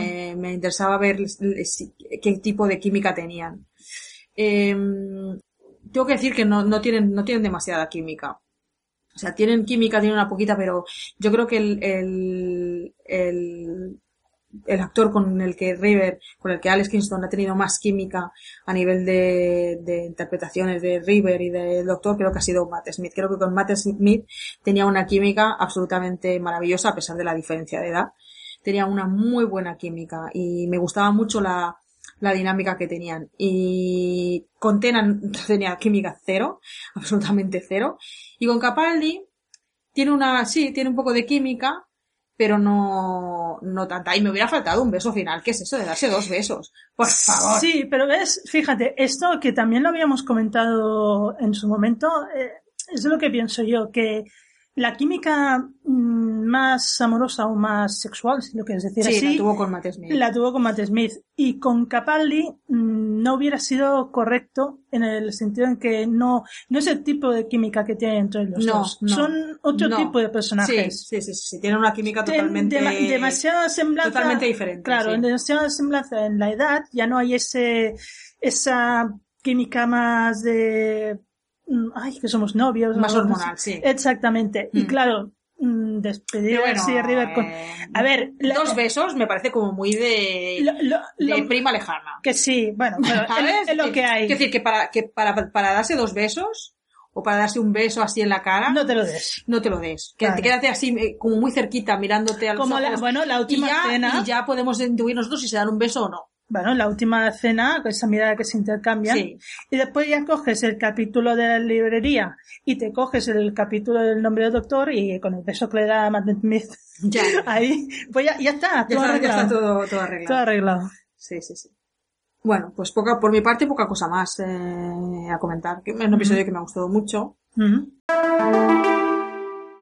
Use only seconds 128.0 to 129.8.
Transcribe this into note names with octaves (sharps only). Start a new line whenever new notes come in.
E4
E4
A3
G4
E4
G4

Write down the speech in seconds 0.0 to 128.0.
Eh, me interesaba ver qué tipo de química tenían. Eh, tengo que decir que no, no tienen, no tienen demasiada química. O sea, tienen química, tienen una poquita, pero yo creo que el, el, el, actor con el que River, con el que Alex Kingston ha tenido más química a nivel de, de interpretaciones de River y del Doctor, creo que ha sido Matt Smith. Creo que con Matt Smith tenía una química absolutamente maravillosa a pesar de la diferencia de edad. Tenía una muy buena química y me gustaba mucho la, la dinámica que tenían. Y con Tenan tenía química cero, absolutamente cero. Y con Capaldi tiene una, sí, tiene un poco de química, pero no, no tanta. Y me hubiera faltado un beso final. ¿Qué es eso de darse dos besos? Por favor. Sí, pero ves, fíjate, esto que también lo habíamos comentado en su momento, eh, es lo que pienso yo, que la química mm, más amorosa o más sexual, si lo quieres decir Sí, así, la tuvo con Matt Smith. la tuvo con Matt Smith. Y con Capaldi mm, no hubiera sido correcto en el sentido en que no, no es el tipo de química que tienen entre los No, dos. no, Son otro no. tipo de Sí, personajes. sí, sí, sí. Tiene una química totalmente. dema- demasiada semblanza. totalmente diferente, Claro, sí. demasiada semblanza en la edad, ya no hay ese, esa química más de, mm, ay, que somos novios. Más hormonal, sí. Exactamente. Y Mm. claro, despedir Pero bueno, así de River con, a ver, la- dos besos me parece como muy de, lo- lo- de lo- prima lejana. que sí, bueno, pero es, es lo que hay. Es decir, que para, que para, para darse dos besos, o para darse un beso así en la cara, No no, te lo des. te lo des. Que te quédate así, eh, como muy cerquita, mirándote a los Como la, bueno, la y última ya, cena. y ya podemos intuir nosotros si se dan un beso o no. Bueno, la última cena, con esa mirada que se intercambian. Sí. Y después ya coges el capítulo de la librería y te coges el capítulo del nombre del doctor y con el beso que le da a Matt Smith Ya, ahí, pues ya, ya está, ya todo está, ya arreglado. está todo, todo arreglado. Todo arreglado. Sí, sí, sí. Bueno, pues poca, por mi parte, poca cosa más eh, a comentar. Que es un episodio que me ha gustado mucho Ujú.